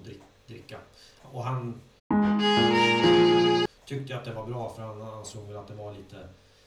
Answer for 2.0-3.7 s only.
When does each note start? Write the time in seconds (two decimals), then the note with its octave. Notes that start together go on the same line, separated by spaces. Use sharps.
2.10 G#3
2.41 G#4
2.57 A#2
2.73 A#4
3.03 F3 G#4